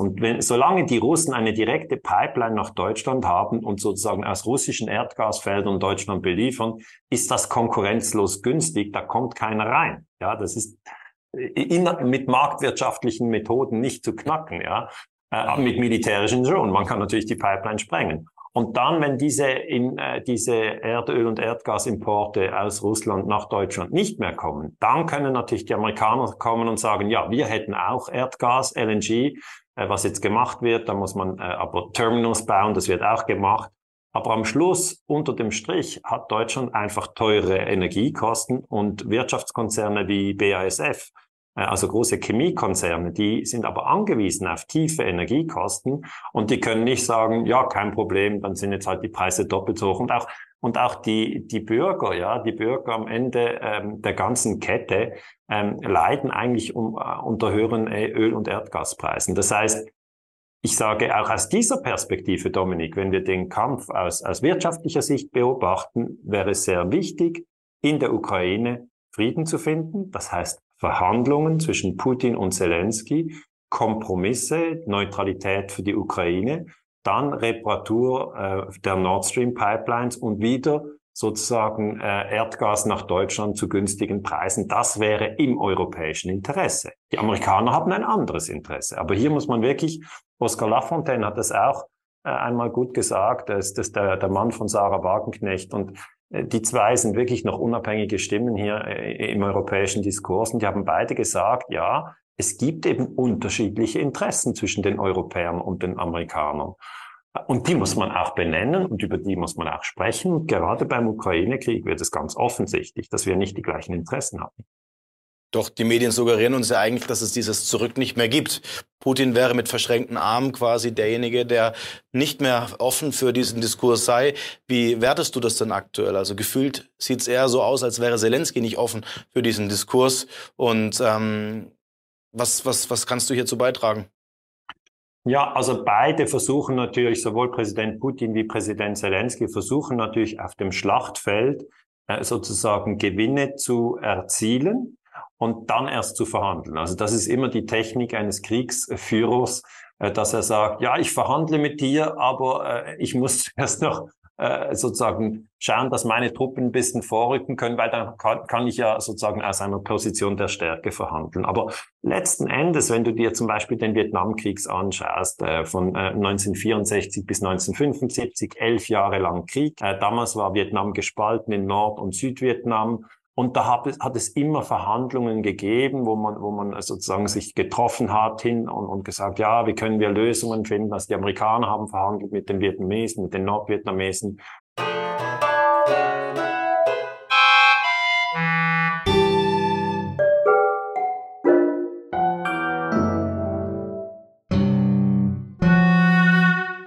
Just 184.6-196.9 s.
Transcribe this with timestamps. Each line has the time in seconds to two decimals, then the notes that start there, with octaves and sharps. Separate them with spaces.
184.78 F3 A3 D4 G#4
185.18 B2 D#3 E4
185.41 D4 E4 A5
185.86 C#3 G#3 C#4 F#4
186.36 E4 E5 F#5
186.86 G#4 B4 C5
187.30 C5 G5 G#5 C6 C#6 E6
187.83 F5 B5
188.34 E3
189.06 G2 C#3 E3 G4 A5
190.19 D5
190.46 G#4 B4 G5
190.96 F#5
191.44 D4 F4 A#4 C5 D#5
192.13 F3 F#5
192.45 E2 E3 F#3 D6 F6 G6
192.92 F#1 A3 E5
193.36 A2 G3
194.51 G2 C3 F#3
195.62 F3 F#3 F#4